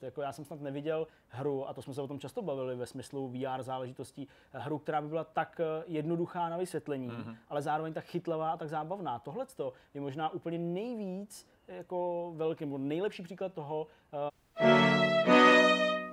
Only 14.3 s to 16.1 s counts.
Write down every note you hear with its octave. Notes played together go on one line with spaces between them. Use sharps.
D3 F#3 A#3 E5
F#3 B3 D4 D#5